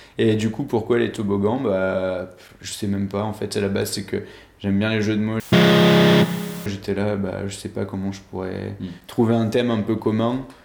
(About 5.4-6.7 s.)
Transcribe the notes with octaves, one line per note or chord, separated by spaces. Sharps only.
F3 G#3